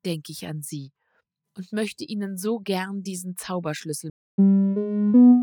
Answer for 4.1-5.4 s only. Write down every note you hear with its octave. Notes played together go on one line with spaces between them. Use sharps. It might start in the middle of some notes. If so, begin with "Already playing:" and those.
G3
G#3
B3